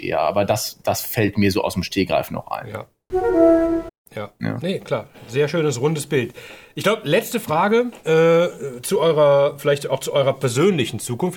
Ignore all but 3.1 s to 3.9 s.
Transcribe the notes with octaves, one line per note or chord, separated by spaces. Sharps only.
F#4
A#4
E4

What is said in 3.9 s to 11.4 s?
Ja. ja. Nee, klar. Sehr schönes, rundes Bild. Ich glaube, letzte Frage äh, zu eurer, vielleicht auch zu eurer persönlichen Zukunft.